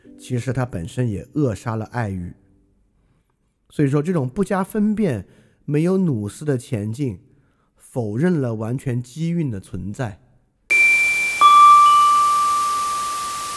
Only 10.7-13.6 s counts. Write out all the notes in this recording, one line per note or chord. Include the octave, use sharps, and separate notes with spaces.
D7
D6
F#7